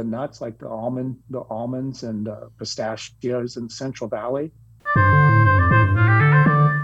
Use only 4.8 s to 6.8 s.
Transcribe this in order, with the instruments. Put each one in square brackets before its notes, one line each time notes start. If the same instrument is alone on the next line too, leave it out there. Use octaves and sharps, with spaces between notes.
[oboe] D5
[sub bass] G2 [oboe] C5
[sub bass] D3
A2
[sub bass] G2 [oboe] C5
[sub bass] F2 [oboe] D5
[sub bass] A2 [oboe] C5
[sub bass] G2
[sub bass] A2 [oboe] F4
[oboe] G4
[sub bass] D3 [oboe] A4
[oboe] C5
[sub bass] D3 [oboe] D5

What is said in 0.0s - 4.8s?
nuts like the almond the almonds and uh, pistachios in central valley